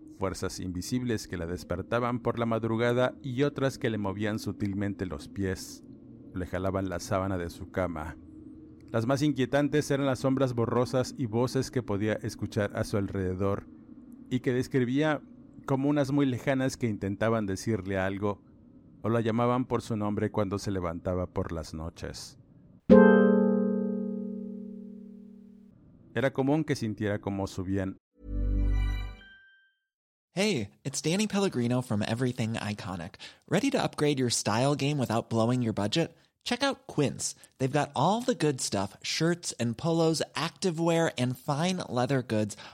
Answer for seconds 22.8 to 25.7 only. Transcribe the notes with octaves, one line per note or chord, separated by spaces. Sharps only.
G3 A#3 G#4 A4 C5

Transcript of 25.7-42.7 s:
Era común que sintiera como subían. Hey, it's Danny Pellegrino from Everything Iconic. ¿Ready to upgrade your style game without blowing your budget? Check out Quince. They've got all the good stuff shirts and polos, activewear, and fine leather goods,